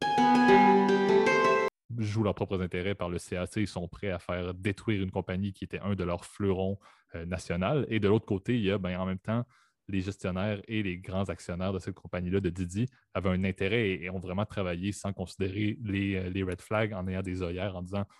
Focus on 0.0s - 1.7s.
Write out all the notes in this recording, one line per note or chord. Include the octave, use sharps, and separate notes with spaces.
G#5
B3
G#5
G3
G4
A3
C5
E5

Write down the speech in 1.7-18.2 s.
joue leurs propres intérêts par le CAC, ils sont prêts à faire détruire une compagnie qui était un de leurs fleurons euh, nationaux. Et de l'autre côté, il y a ben, en même temps les gestionnaires et les grands actionnaires de cette compagnie-là, de Didi, avaient un intérêt et, ont vraiment travaillé sans considérer les, les, red flags en ayant des œillères, en disant